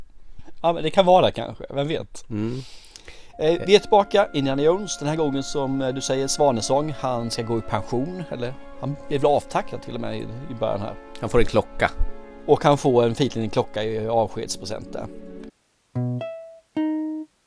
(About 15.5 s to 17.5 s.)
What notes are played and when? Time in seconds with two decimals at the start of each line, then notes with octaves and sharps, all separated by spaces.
15.95 B2
16.21 E5
16.77 D#4